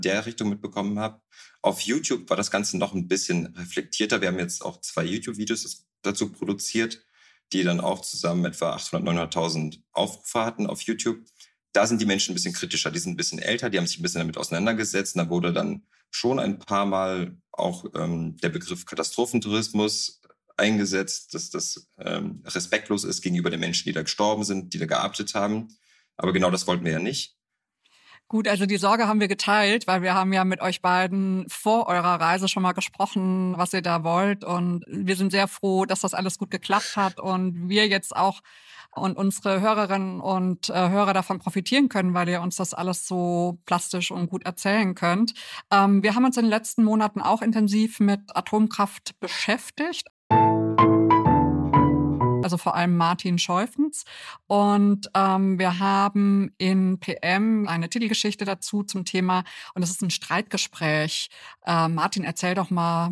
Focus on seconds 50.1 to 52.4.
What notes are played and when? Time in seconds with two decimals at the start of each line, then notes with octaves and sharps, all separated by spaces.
50.30 A2 E3 A5
50.78 A2 E3 C6
51.10 B5
51.25 E2 D3 A5
51.73 E2 D3 B5
52.20 B2 B5